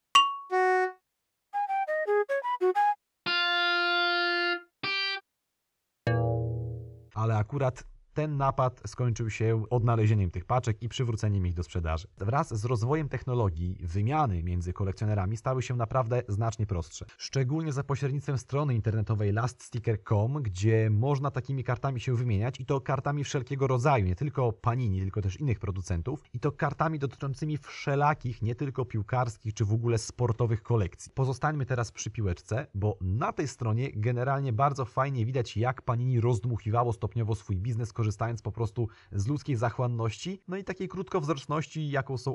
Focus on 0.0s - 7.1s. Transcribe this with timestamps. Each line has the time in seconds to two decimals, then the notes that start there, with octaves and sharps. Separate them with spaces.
0.15 C#6 F7
0.52 F#4
1.53 G#5
1.68 G5
1.87 D#5
2.07 G#4
2.29 C#5
2.43 B5
2.61 F#4
2.75 G#5
3.27 F4
4.84 G4
6.07 E2 A#2